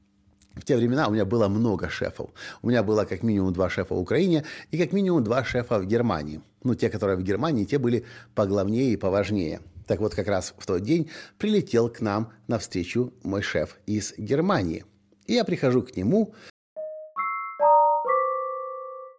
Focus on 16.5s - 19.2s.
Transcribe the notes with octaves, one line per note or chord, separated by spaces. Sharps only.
D#5
C#6 E6 C7
D5 A5 A#5 D#6
B4 C5 C#6 D6 B6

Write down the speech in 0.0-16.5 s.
В те времена у меня было много шефов. У меня было как минимум два шефа в Украине и как минимум два шефа в Германии. Ну, те, которые в Германии, те были поглавнее и поважнее. Так вот, как раз в тот день прилетел к нам навстречу мой шеф из Германии– и я прихожу к нему,